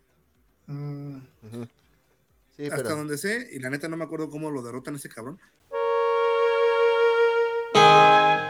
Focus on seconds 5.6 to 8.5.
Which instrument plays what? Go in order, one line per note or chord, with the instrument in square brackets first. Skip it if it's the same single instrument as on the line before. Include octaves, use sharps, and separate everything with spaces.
[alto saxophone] A#4 [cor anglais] C#5
[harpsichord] D#3 G#4 [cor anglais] C4 [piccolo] G#5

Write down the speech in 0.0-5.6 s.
Mm. Sí, hasta pero donde sé, y la neta no me acuerdo cómo lo derrotan ese cabrón.